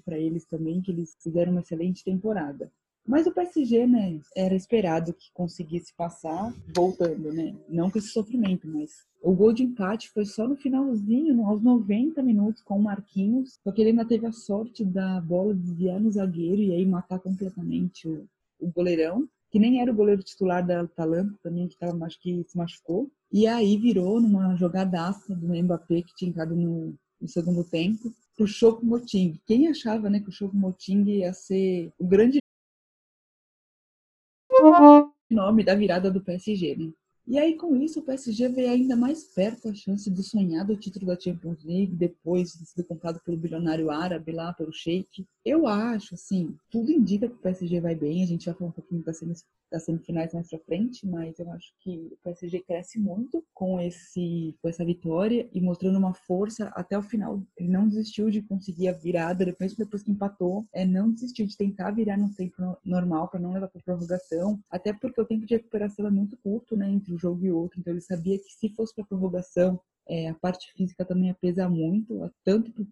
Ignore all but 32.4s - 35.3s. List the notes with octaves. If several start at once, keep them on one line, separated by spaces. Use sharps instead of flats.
C5
D#4
F4
D4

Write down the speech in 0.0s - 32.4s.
para eles também, que eles fizeram uma excelente temporada. Mas o PSG, né, era esperado que conseguisse passar voltando, né? Não com esse sofrimento, mas o gol de empate foi só no finalzinho, aos 90 minutos, com o Marquinhos. Só que ele ainda teve a sorte da bola desviar no zagueiro e aí matar completamente o, o goleirão, que nem era o goleiro titular da Atalanta também, que tava, acho que se machucou. E aí virou numa jogadaça do Mbappé que tinha entrado no, no segundo tempo pro Choco Moting. Quem achava, né, que o Choco Moting ia ser o grande